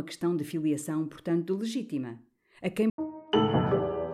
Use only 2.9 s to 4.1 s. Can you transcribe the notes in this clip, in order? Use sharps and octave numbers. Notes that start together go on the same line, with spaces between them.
D#4
C#2 A2 D#3 A4 F#7
B1 F2 B2
E2 G4